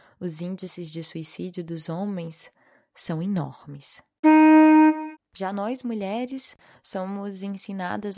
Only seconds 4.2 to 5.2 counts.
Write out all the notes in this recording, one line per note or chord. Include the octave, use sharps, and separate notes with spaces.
D#4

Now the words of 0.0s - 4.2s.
os índices de suicídio dos homens são enormes.